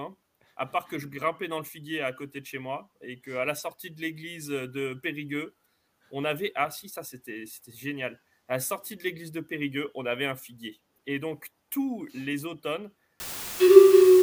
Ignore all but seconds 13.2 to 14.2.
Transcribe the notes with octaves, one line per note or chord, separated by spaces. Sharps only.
F#4
G4
F#4